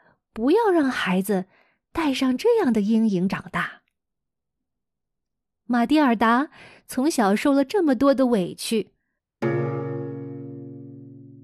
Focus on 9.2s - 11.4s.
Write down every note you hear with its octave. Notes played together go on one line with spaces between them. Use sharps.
A#2 C#3